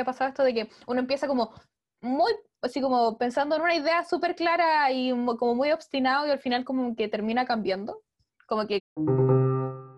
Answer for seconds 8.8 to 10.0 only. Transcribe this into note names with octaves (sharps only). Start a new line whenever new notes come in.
D#3
C3
C3
C3